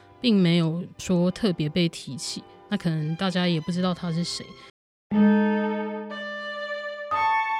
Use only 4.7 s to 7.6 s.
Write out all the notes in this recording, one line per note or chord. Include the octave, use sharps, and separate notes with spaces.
G#3 D#4 A4
D5
A5 C#6 D#6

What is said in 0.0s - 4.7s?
并没有说特别被提起。那可能大家也不知道他是谁。